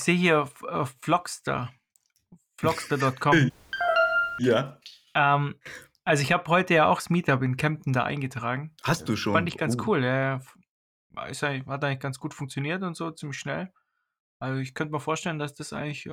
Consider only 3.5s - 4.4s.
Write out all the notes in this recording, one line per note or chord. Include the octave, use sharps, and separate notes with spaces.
G6
F5
E5
F6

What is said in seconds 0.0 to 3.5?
sehe hier äh, Vlogster. Vlogster.com.